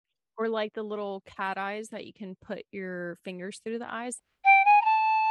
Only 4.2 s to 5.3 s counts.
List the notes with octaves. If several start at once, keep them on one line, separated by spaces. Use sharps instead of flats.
G5
G#5
A#5
A5